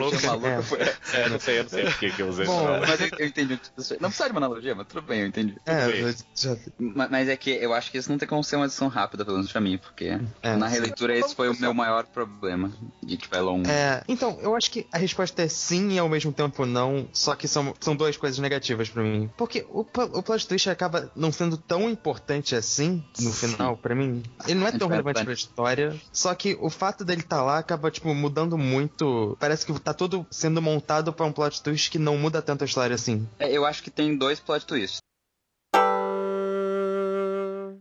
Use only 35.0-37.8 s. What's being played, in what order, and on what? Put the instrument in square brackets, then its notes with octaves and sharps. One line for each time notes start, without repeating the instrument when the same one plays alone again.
[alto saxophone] G3 [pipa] G4 A4 B4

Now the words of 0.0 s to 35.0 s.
analogia maluca É. foi. É, não sei, eu não sei por que que eu usei Bom, essa- Mas eu, eu entendi. Não precisa de uma analogia, mas tudo bem, eu entendi. É, já- Ma- Mas é que eu acho que isso não tem como ser uma edição rápida, pelo menos pra mim, porque É. na releitura esse foi o meu maior problema. De que vai longo. É, então, eu acho que a resposta é sim e ao mesmo tempo não, só que são, são duas coisas negativas pra mim. Porque o, o plot twist acaba não sendo tão importante assim no Sim. final, pra mim. Ele não é tão É relevante verdade. pra história, só que o fato dele estar lá acaba, tipo, mudando muito. Parece que tá tudo sendo montado pra um plot twist que não muda tanto a história assim. É, eu acho que tem dois plot twists.